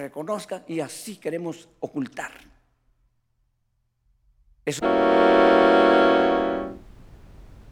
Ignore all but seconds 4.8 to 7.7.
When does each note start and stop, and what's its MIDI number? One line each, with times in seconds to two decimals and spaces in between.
4.82 6.77 55
4.82 6.77 58
4.82 6.77 59
4.82 6.77 61
4.82 6.77 64
4.82 6.77 66